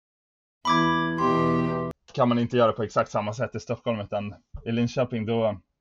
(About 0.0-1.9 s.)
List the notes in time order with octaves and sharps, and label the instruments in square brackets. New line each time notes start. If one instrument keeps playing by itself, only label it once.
[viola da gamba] E2 [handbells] B5 D6 G#6
[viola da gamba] E2 B2 G4 [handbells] C6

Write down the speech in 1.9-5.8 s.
kan man inte göra på exakt samma sätt i Stockholm utan i Linköping då,